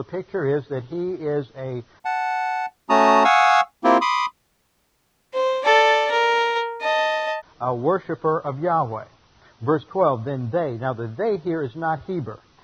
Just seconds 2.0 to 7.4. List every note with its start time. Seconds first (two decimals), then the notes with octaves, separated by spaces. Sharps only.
2.05 F#5 A5
2.89 A3 C#4 F#4 A5 A#5 D#6
3.25 F5 F#5 G#5 C#6 D#6 E6
3.84 A#3 C4 E4 F4 G4
4.01 B5 C6 D6 D#6
5.34 C5
5.65 A4 D5
6.12 A#4
6.82 D#5 A5